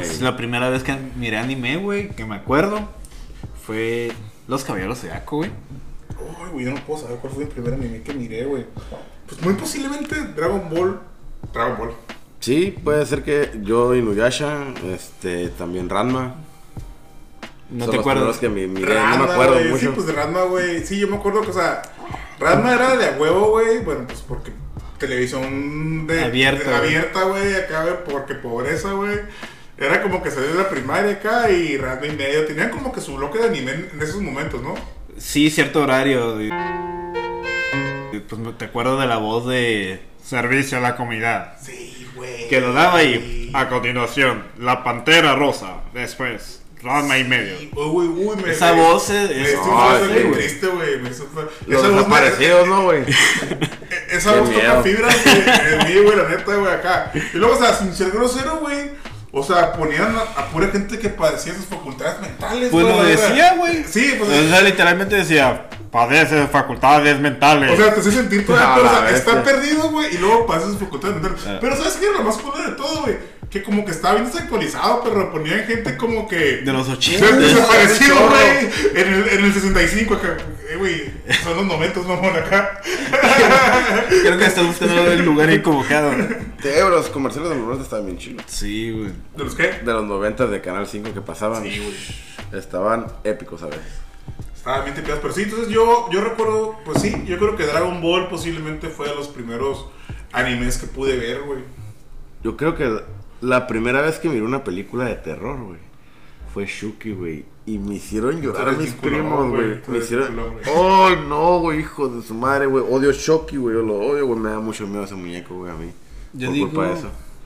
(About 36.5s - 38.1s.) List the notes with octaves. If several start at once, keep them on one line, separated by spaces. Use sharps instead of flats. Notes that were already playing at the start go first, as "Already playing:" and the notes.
Already playing: F3
F#4
A#4
C5
C#3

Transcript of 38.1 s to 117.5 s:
Pues te acuerdo de la voz de Servicio a la Comunidad. Sí, Que lo daba y a continuación, La Pantera Rosa. Después, Ranma y medio. Uy, uy, uy, me, Esa me- voz es- me es- hizo un sí, bien güey. triste, güey. me Los desaparecidos, ¿no, güey? Esa Qué voz toca miedo. fibras güey, en mí, güey, la neta, güey, acá. Y luego, o sea, sin ser grosero, güey. O sea, ponían a, a pura gente que padecía sus facultades mentales. Pues güey, lo la verdad. decía, güey. Sí, pues. O sea, literalmente decía, padece de facultades mentales. O sea, te hace sentir todo, A pero, o sea, está perdido, güey, y luego padece sus facultades mentales. Ah. Pero, ¿sabes qué era lo más cool de todo, güey? Que como que estaba bien desactualizado, pero ponían gente como que. de los Se 80. desapareció, chorro. güey. En el, en el 65, acá. Eh, güey, son los 90, mamón, acá. Creo que estás buscando el lugar equivocado. Sí, pero los comerciales de los 90 estaban bien chilos. Sí, güey. ¿De los qué? De los 90 de Canal 5 que pasaban. Sí, güey. Estaban épicos a veces. Estaba bien tripeados, pero sí, entonces yo, yo recuerdo, pues sí, yo creo que Dragon Ball posiblemente fue de los primeros animes que pude ver, güey. Yo creo que la primera vez que miré una película de terror, güey, fue Shuki, güey. Y me hicieron llorar eres mis primos, güey, Me hicieron. ¡Oh, no, güey! Hijo de su madre, güey. Odio Shuki, güey. Yo lo odio, güey. Me da mucho miedo ese muñeco, güey, a mí. Yo por digo, culpa de eso.